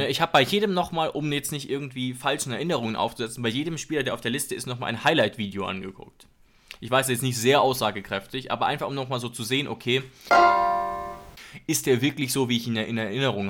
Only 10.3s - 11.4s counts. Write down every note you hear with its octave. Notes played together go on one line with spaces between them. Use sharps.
G3 F4 F5